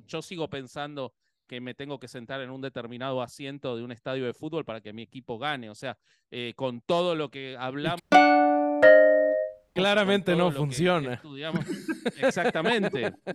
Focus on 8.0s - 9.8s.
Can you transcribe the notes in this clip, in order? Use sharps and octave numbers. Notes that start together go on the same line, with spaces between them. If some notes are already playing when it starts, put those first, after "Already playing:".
D4 F#5
C5 D#5 A#6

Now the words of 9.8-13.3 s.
claramente no funciona. Exactamente.